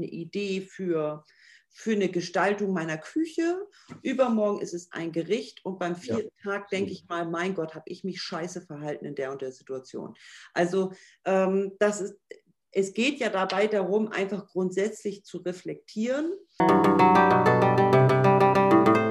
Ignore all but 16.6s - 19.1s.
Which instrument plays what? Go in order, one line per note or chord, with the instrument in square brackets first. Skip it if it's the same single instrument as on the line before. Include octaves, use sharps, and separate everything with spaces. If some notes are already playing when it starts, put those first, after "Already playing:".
Already playing: [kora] E3 F#3
G2
G2
F#3
G3 G4
B2
B2 A4
G3
G3
C3
C3
G3
G3
G3
A2
A2
C5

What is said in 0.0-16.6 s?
eine Idee für, für eine Gestaltung meiner Küche, übermorgen ist es ein Gericht und beim vierten ja. Tag denke ich mal, mein Gott, habe ich mich scheiße verhalten in der und der Situation. Also ähm, das ist, es geht ja dabei darum, einfach grundsätzlich zu reflektieren,